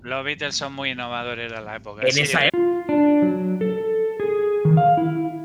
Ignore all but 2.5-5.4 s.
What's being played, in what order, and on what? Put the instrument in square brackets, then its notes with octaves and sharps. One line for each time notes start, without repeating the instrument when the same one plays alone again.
[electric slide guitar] F4
D4
F#3
A4
G#4
D#3
F5
E4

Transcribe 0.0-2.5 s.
Los Beatles son muy innovadores en la época. En sí, esa eh.